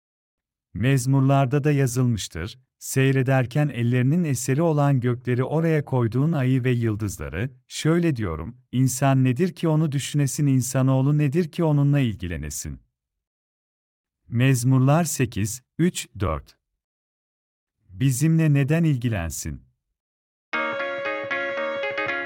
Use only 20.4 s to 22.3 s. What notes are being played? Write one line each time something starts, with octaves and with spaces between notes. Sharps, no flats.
A#3 D#4 C#5
C#4 F4
D#4 G#4
C#4 F4 C#5
A#3 D#4
G#4
D#4 G#4
C#4 F4